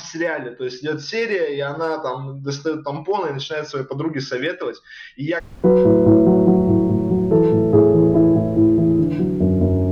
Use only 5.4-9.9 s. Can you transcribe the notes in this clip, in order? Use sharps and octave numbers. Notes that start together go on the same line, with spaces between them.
F#3 B4
A2
A2
F#3
F#3
A2
A2
F#3
E3 A4
A2
A2 G#4
E3
E3 E4
A2
A2
E3
D3
F#3
F#2
F#2